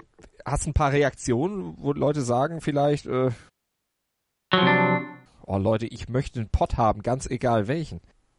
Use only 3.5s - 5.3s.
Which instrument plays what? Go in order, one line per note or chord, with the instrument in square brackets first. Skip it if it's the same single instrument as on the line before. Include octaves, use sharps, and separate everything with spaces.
[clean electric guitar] F#3
F3
C3
D4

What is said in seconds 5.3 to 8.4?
oh Leute, ich möchte einen Pott haben, ganz egal welchen.